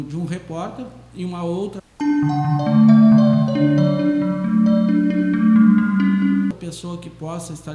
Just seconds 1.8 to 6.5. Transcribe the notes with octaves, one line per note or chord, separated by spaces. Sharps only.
D4 A5
D3
F#5
D3
D5
A3
A3 E5
D3
D5
D3
C#5
D4
F#3 D5
D4
F#3
A3
F#3 D5
D4
D4
A3
G3
G3
C#4
C#4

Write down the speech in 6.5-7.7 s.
pessoa que possa estar